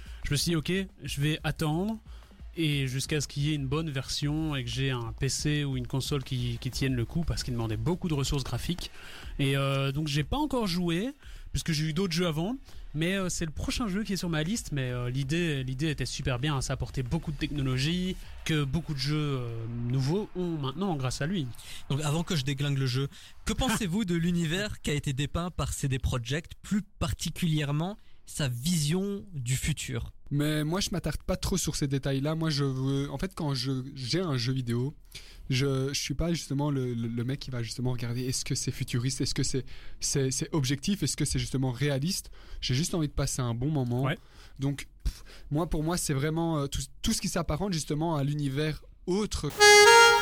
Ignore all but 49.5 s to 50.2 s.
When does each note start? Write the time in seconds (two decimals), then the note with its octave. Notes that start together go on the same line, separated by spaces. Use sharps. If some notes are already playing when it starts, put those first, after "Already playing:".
49.60 G#4
49.86 A#4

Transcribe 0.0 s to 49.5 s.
Je me suis dit, ok, je vais attendre et jusqu'à ce qu'il y ait une bonne version et que j'ai un PC ou une console qui, qui tienne le coup parce qu'il demandait beaucoup de ressources graphiques. Et euh, donc j'ai pas encore joué puisque j'ai eu d'autres jeux avant, mais euh, c'est le prochain jeu qui est sur ma liste. Mais euh, l'idée, l'idée était super bien, ça apportait beaucoup de technologie que beaucoup de jeux euh, nouveaux ont maintenant grâce à lui. Donc avant que je déglingue le jeu, que pensez-vous de l'univers qui a été dépeint par CD Projekt, plus particulièrement sa vision du futur mais moi, je m'attarde pas trop sur ces détails-là. Moi, je veux, en fait, quand je j'ai un jeu vidéo, je je suis pas justement le, le, mec qui va justement regarder est-ce que c'est futuriste, est-ce que c'est c'est c'est objectif, est-ce que c'est justement réaliste? J'ai juste envie de passer un bon moment. Ouais. Donc moi, pour moi, c'est vraiment euh, tout, tout ce qui s'apparente justement à l'univers autre